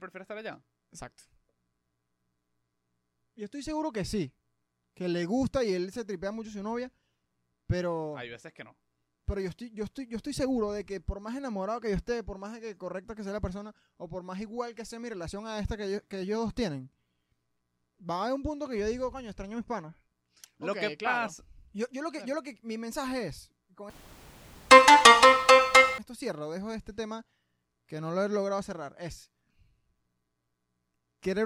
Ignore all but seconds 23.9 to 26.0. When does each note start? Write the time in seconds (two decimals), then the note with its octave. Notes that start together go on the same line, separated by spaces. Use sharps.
24.71 C4
24.88 D4
25.05 A#3
25.23 C4
25.49 C4
25.75 C4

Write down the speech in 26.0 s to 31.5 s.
esto cierro, dejo este tema que no lo he logrado cerrar, es querer